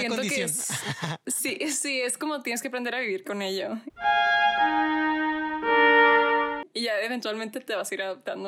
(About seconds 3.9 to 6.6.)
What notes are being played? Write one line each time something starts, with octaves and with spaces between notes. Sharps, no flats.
F5 G#5
D#4
D4 A#4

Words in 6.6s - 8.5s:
y ya eventualmente te vas a ir adaptando